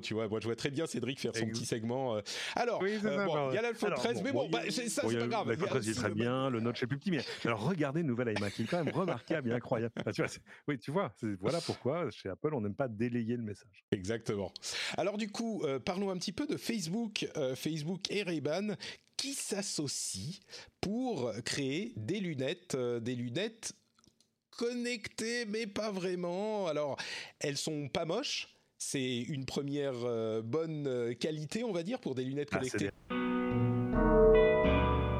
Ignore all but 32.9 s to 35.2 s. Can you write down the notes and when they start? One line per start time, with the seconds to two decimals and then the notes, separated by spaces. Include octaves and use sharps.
33.10 F#3 B3
33.51 A#2
33.93 E1 D#3 A3 D#4 F#4 A4
34.35 B4
34.64 C#2 A#2 F#3 C#4 D4 B4 D5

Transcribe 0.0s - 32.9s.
Tu vois, moi je vois très bien Cédric faire son petit segment. Euh. Alors, euh, il y a l'iPhone 13, mais bon, bah, ça c'est pas grave. L'iPhone 13 est très bien, le Notch est plus petit, mais alors regardez le nouvel iMac, il est quand même remarquable et incroyable. tu vois, oui, tu vois, voilà pourquoi chez Apple on n'aime pas délayer le message. Exactement. Alors du coup, parlons un petit peu de Facebook, Facebook et Ray-Ban qui s'associent pour créer des lunettes, euh, des lunettes connectées, mais pas vraiment. Alors, elles sont pas moches. C'est une première euh, bonne euh, qualité, on va dire, pour des lunettes ah, connectées